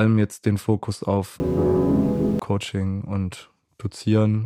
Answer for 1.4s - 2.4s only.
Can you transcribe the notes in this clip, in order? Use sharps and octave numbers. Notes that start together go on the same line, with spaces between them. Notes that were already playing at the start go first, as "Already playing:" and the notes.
Already playing: E2 C#3 F#3
E2 C#3 F#3
C3 E3 G#3
C3 E3 G#3